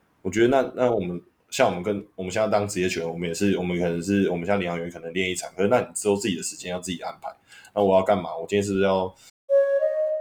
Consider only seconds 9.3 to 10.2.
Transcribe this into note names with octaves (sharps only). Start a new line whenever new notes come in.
C#5
D#5